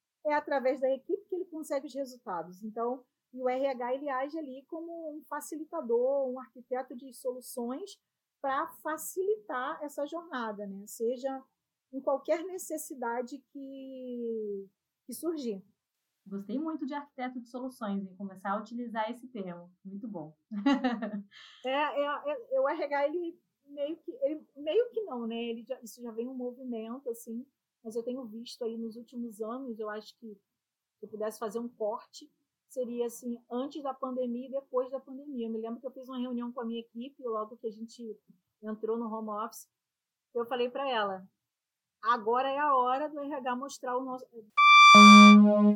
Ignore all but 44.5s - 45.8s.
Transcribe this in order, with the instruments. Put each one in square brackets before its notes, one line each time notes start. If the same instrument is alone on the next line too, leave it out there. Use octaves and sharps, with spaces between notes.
[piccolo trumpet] D6
[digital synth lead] G#3